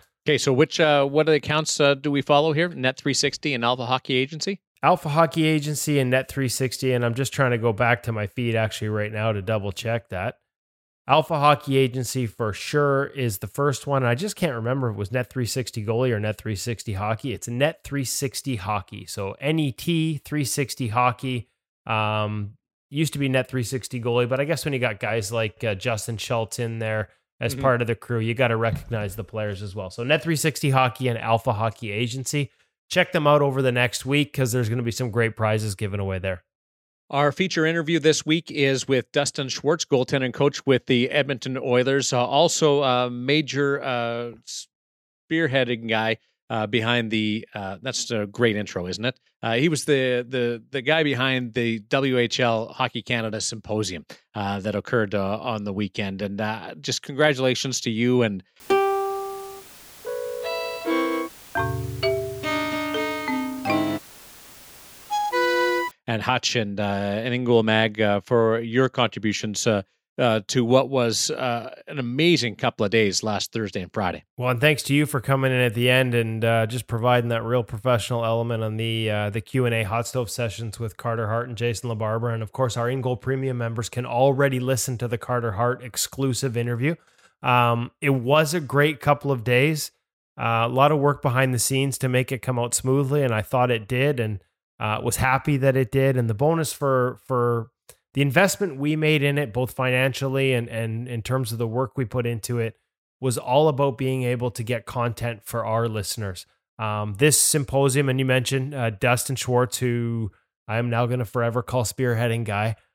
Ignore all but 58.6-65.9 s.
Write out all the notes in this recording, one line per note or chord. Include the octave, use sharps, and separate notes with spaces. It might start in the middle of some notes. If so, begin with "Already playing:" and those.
G4
A4 B4 C#5
E5 B5
C4 E4 A#4 B4 C#6
E2 A2 C3
G4 E5
D4 D#4
D#4 A4
C4
G#2 D3 D#4 E4 D#5 G5
G#5
F4 B4 B5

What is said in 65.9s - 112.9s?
and Hutch and and In Mag for your contributions uh, to what was uh, an amazing couple of days last Thursday and Friday. Well, and thanks to you for coming in at the end and uh, just providing that real professional element on the uh, the Q and A hot stove sessions with Carter Hart and Jason LaBarbera, and of course our In Goal Premium members can already listen to the Carter Hart exclusive interview. Um, it was a great couple of days, uh, a lot of work behind the scenes to make it come out smoothly, and I thought it did, and was happy that it did. And the bonus for for the investment we made in it, both financially and, and in terms of the work we put into it, was all about being able to get content for our listeners. Um, this symposium, and you mentioned uh, Dustin Schwartz, who I am now going to forever call spearheading guy.